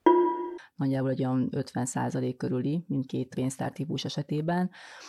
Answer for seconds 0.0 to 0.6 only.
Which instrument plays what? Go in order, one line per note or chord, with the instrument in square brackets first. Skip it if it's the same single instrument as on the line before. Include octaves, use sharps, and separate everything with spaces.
[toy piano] F4